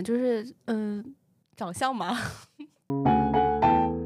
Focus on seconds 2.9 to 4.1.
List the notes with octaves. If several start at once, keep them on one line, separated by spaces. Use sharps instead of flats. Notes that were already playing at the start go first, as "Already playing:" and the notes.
Already playing: C#3
D2 F#5 G#5
A3 F#5 G#5
E2 G5 A5